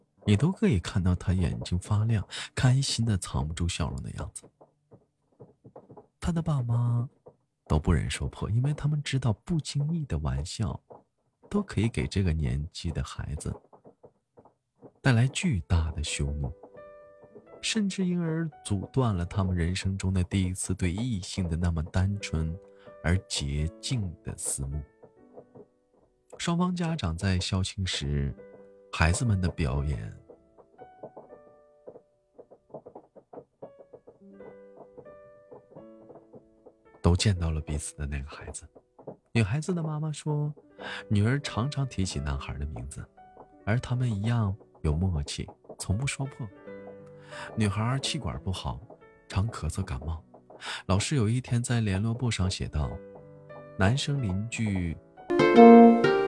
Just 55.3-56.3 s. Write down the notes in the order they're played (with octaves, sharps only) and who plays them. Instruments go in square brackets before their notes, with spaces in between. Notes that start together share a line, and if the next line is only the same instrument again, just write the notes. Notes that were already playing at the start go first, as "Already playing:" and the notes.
Already playing: [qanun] D4 F4
A4 C5
[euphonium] A#3 [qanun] A4 C5
[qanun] G4 A#4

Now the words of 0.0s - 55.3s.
你都可以看到他眼睛发亮，开心的藏不住笑容的样子。他的爸妈都不忍说破，因为他们知道不经意的玩笑，都可以给这个年纪的孩子带来巨大的羞怒。甚至因而阻断了他们人生中的第一次对异性的那么单纯而洁净的思慕。双方家长在校庆时，孩子们的表演都见到了彼此的那个孩子。女孩子的妈妈说，女儿常常提起男孩的名字，而他们一样有默契，从不说破。女孩气管不好，常咳嗽感冒。老师有一天在联络簿上写道：“男生邻居，